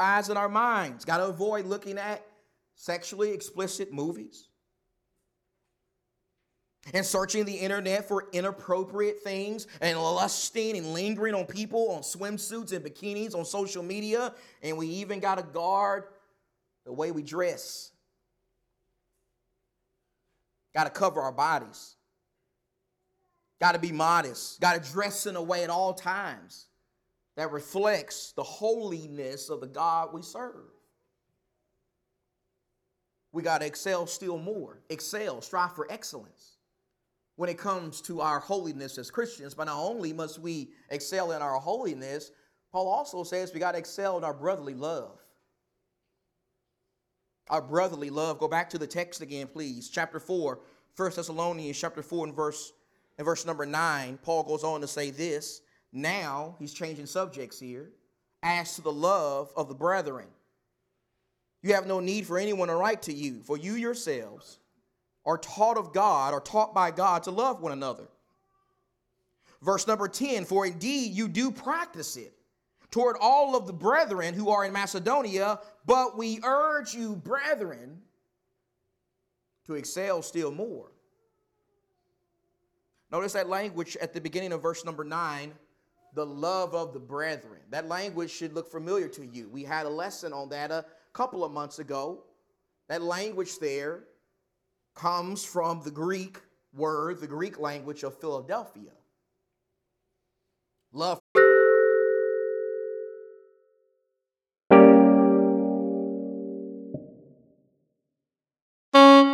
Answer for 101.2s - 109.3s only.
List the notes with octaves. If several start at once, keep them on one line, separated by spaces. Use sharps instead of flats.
G4 A4 C5 E6 F#6 A#6
G3 A#3 C#4 G4 A#4 D5
C#4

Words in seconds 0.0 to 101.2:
eyes and our minds. Got to avoid looking at sexually explicit movies and searching the internet for inappropriate things and lusting and lingering on people on swimsuits and bikinis on social media. And we even got to guard the way we dress Got to cover our bodies. Got to be modest. Got to dress in a way at all times that reflects the holiness of the God we serve. We got to excel still more. Excel, strive for excellence when it comes to our holiness as Christians. But not only must we excel in our holiness, Paul also says we got to excel in our brotherly love our brotherly love. Go back to the text again, please. Chapter 4, 1 Thessalonians chapter 4 and verse, and verse number 9. Paul goes on to say this. Now, he's changing subjects here. As to the love of the brethren, you have no need for anyone to write to you, for you yourselves are taught of God, or taught by God to love one another. Verse number 10 For indeed you do practice it toward all of the brethren who are in Macedonia, but we urge you, brethren, to excel still more. Notice that language at the beginning of verse number 9 the love of the brethren. That language should look familiar to you. We had a lesson on that a couple of months ago. That language there comes from the Greek word, the Greek language of Philadelphia. Love